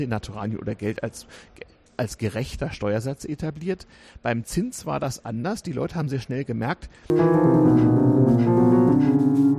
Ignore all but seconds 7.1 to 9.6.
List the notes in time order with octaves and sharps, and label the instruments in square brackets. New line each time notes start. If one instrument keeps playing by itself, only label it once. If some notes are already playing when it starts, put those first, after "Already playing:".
Already playing: [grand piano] D#3 [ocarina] F4
[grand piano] E3
[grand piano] F3 [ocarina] D#4
[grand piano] C3 [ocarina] E4
[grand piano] C3 [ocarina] D#4
[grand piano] B2
A#2
B2
[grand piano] C3 [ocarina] D4
[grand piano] C3
[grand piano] A#2 [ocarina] A#3
[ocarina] B3
[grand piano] F3 [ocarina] A#3
[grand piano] F#3 [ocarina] B3
[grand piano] F#3
[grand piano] D3 [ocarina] C4
[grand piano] C#3
[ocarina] C4
C#4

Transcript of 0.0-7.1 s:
in Naturalien oder Geld als als gerechter Steuersatz etabliert. Beim Zins war das anders. Die Leute haben sehr schnell gemerkt,